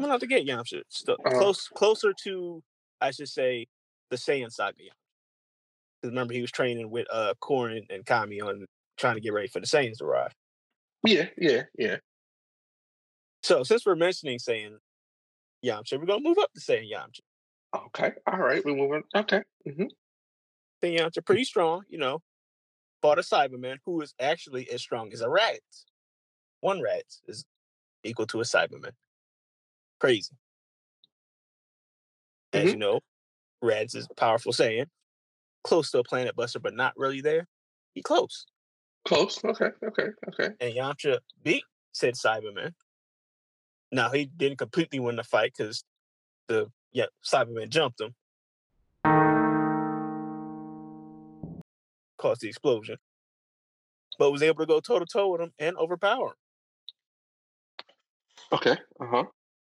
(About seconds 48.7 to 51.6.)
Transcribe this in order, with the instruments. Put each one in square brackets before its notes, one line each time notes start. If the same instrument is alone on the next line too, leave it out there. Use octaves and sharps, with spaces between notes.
[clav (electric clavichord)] D#3 A3 D#4